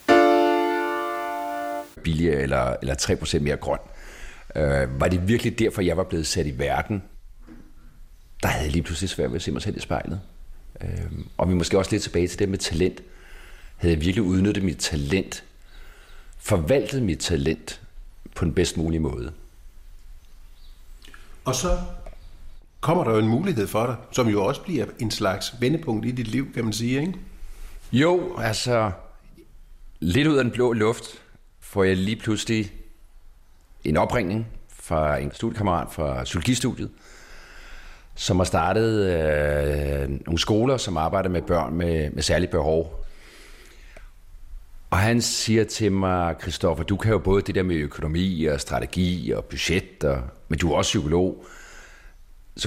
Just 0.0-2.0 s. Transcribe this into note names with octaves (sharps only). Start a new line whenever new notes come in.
D4 F4 A4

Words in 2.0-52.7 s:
billigere eller, eller 3% mere grøn. Øh, var det virkelig derfor, jeg var blevet sat i verden? Der havde jeg lige pludselig svært ved at se mig selv i spejlet. Øh, og vi måske også lidt tilbage til det med talent. Havde jeg virkelig udnyttet mit talent, forvaltet mit talent på den bedst mulige måde. Og så kommer der jo en mulighed for dig, som jo også bliver en slags vendepunkt i dit liv, kan man sige, ikke? Jo, altså lidt ud af den blå luft får jeg lige pludselig en opringning fra en studiekammerat fra psykologistudiet, som har startet øh, nogle skoler, som arbejder med børn med, med særlige behov. Og han siger til mig, Kristoffer, du kan jo både det der med økonomi og strategi og budget, og, men du er også psykolog. Så